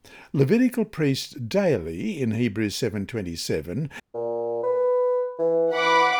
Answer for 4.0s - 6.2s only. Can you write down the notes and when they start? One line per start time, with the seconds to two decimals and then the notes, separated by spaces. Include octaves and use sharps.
4.14 A#2
4.63 B4
5.39 E3
5.72 E3 F#5 B5 D6